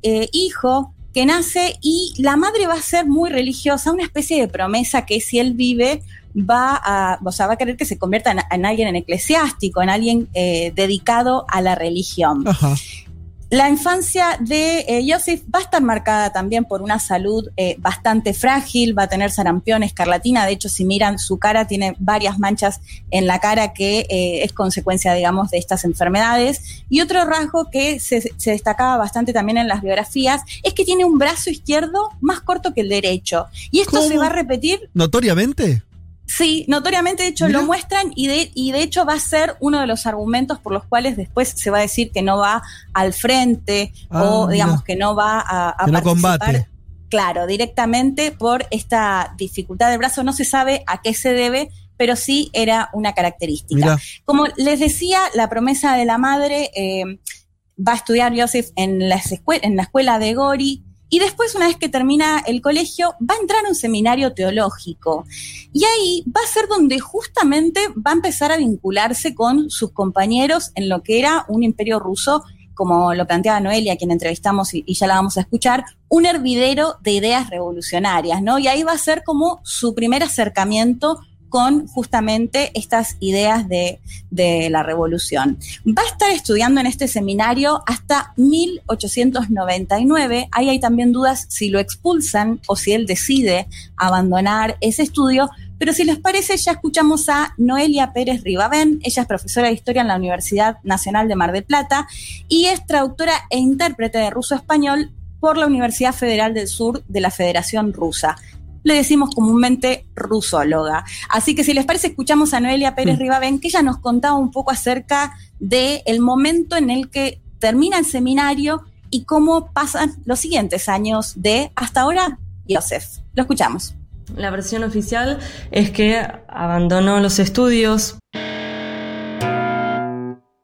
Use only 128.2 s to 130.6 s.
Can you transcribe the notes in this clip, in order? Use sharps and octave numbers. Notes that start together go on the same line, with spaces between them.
A3 D#4
B2 F5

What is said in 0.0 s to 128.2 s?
eh, hijo que nace y la madre va a ser muy religiosa, una especie de promesa que si él vive va a, o sea, va a querer que se convierta en, en alguien en eclesiástico, en alguien eh, dedicado a la religión. Ajá. La infancia de eh, Joseph va a estar marcada también por una salud eh, bastante frágil, va a tener sarampión, escarlatina, de hecho si miran su cara tiene varias manchas en la cara que eh, es consecuencia, digamos, de estas enfermedades. Y otro rasgo que se, se destacaba bastante también en las biografías es que tiene un brazo izquierdo más corto que el derecho. Y esto se va a repetir ¿Notoriamente? Sí, notoriamente de hecho Mira. lo muestran y de, y de hecho va a ser uno de los argumentos por los cuales después se va a decir que no va al frente Ah, o digamos mira. que no va a, a Que no participar. combate. Claro, directamente por esta dificultad del brazo. No se sabe a qué se debe, pero sí era una característica. Mira. Como les decía, la promesa de la madre eh, va a estudiar Joseph en la, escue- en la escuela de Gori y después, una vez que termina el colegio, va a entrar a un seminario teológico. Y ahí va a ser donde justamente va a empezar a vincularse con sus compañeros en lo que era un imperio ruso, como lo planteaba Noelia, quien entrevistamos y, y ya la vamos a escuchar, un hervidero de ideas revolucionarias, ¿no? Y ahí va a ser como su primer acercamiento con justamente estas ideas de, la revolución. Va a estar estudiando en este seminario hasta 1899. Ahí hay también dudas si lo expulsan o si él decide abandonar ese estudio. Pero si les parece, ya escuchamos a Noelia Pérez Ribabén. Ella es profesora de historia en la Universidad Nacional de Mar del Plata y es traductora e intérprete de ruso-español por la Universidad Federal del Sur de la Federación Rusa le decimos comúnmente rusóloga. Así que si les parece, escuchamos a Noelia Pérez Mm. Ribabén, que ella nos contaba un poco acerca del el momento en el que termina el seminario y cómo pasan los siguientes años de hasta ahora Joseph. Lo escuchamos. La versión oficial es que abandonó los estudios